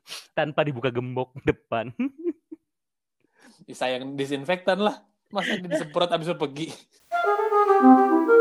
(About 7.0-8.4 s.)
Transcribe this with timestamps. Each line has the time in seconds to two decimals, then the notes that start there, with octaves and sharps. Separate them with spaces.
7.12 F5
7.25 G#4
7.37 A4
7.50 G#4
7.67 G4
7.81 C4
7.96 G4
8.09 E4
8.27 A#4